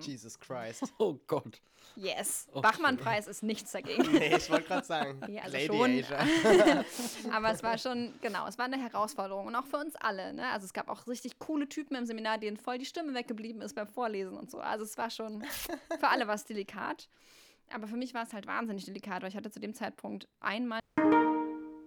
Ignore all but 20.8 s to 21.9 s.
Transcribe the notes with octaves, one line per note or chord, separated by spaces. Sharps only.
D#4
G#4
A#4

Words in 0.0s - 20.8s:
Jesus Christ. Oh Gott. Yes. Oh, Bachmann-Preis ist nichts dagegen. Nee, ich wollte gerade sagen. Ja, also Gladiator. Aber es war schon, genau, es war eine Herausforderung und auch für uns alle. Ne? Also es gab auch richtig coole Typen im Seminar, denen voll die Stimme weggeblieben ist beim Vorlesen und so. Also es war schon für alle was delikat. Aber für mich war es halt wahnsinnig delikat, weil ich hatte zu dem Zeitpunkt einmal